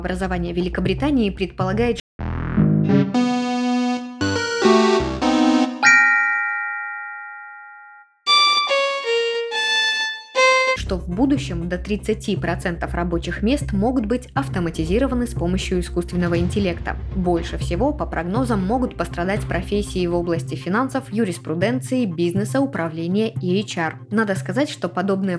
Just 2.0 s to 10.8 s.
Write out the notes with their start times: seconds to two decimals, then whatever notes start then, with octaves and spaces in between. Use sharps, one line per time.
2.19 E1
2.57 G#1
2.89 C#3 G3
3.14 B3
4.21 G2 F#6
4.36 A#4 F#6
4.62 A3 F#4 G4
5.00 C2
5.22 B3 C4 D#4
5.83 G#5 F6 G6 A#6 B6 D7
8.28 D6
8.69 C#5
9.05 A#4
9.52 A5
10.36 C5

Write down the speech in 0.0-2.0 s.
образования Великобритании предполагает,